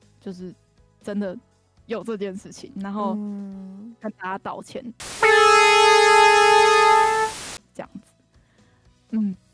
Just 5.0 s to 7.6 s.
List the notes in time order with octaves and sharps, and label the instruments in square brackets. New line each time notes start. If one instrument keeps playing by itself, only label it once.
[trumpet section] G#4 [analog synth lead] A4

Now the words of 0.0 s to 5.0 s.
就是真的有这件事情，然后跟大家道歉